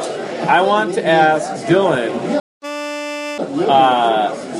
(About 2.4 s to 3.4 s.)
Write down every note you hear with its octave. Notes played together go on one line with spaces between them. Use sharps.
D4